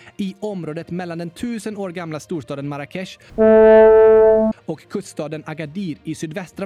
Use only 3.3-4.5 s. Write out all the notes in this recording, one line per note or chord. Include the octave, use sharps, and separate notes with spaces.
A3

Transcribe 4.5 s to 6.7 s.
och kuststaden Agadir i sydvästra